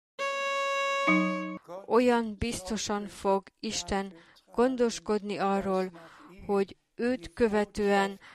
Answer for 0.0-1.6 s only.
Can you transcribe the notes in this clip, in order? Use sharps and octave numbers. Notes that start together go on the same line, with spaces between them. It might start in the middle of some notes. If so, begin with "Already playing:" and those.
C#5
F#3 D#4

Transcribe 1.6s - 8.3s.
olyan biztosan fog Isten gondoskodni arról, hogy őt követően